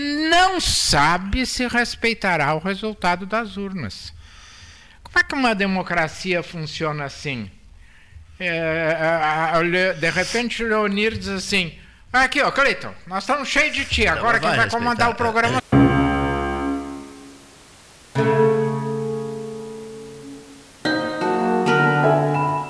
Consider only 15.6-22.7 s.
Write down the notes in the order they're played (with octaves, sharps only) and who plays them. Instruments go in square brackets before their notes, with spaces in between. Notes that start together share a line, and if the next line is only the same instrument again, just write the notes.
[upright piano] C#2
[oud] C#3 A3
[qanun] D#4 [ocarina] C5 [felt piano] G6
[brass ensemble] F#3 G#3 A#3 [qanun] F#4 [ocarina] A5
[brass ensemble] D3 [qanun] B3 A#4 B4
[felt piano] A4 E5 G#5
[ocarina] B5 [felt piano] E7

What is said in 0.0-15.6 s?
não sabe se respeitará o resultado das urnas. Como é que uma democracia funciona assim? É, de repente, Leonir diz assim: aqui, ó, Cleiton, nós estamos cheios de ti, agora quem vai comandar o programa é.